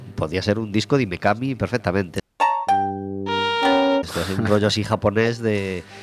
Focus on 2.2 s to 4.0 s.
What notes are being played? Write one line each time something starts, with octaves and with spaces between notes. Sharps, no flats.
C#5 A5 A#5
G2 G5
A#4
B3 C#4 G4